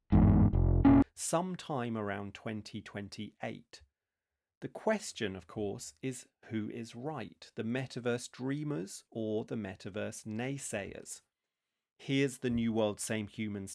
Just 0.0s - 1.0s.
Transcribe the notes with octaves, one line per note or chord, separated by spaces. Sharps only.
G1 E2 G#2
F1
F1 A#2 C#4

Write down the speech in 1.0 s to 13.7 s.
sometime around 2028. The question, of course, is who is right, the metaverse dreamers or the metaverse naysayers? Here's the New World Same Humans